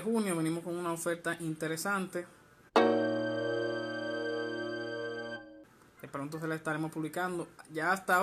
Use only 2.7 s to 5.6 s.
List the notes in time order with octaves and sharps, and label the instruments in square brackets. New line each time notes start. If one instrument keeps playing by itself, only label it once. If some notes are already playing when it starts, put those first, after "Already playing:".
[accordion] A#2 G6 [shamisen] A#3 E4 F#4 [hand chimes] D#4 C#5 E5